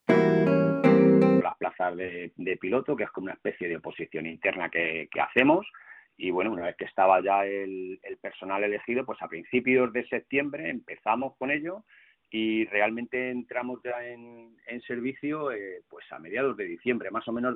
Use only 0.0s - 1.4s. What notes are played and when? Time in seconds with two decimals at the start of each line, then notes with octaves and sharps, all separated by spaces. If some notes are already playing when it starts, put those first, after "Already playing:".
0.09 G#2 E3 G3 A#3 E4 F#4
0.47 C#4
0.84 G#2 E3 G3 A#3 C4
1.22 C4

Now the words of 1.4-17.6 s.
las plazas de, piloto, que es como una especie de oposición interna que, hacemos, y bueno, una vez que estaba ya el personal elegido, pues a principios de septiembre empezamos con ello y realmente entramos ya en, servicio eh, pues a mediados de diciembre, más o menos